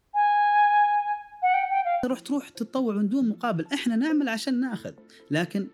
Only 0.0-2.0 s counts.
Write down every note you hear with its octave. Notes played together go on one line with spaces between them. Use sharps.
G#5
F#5
G5
G5
F5